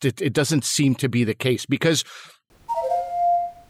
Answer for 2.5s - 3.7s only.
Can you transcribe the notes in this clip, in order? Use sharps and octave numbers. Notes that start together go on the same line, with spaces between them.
A#5
E5
C5
F5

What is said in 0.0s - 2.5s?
It, it doesn't seem to be the case because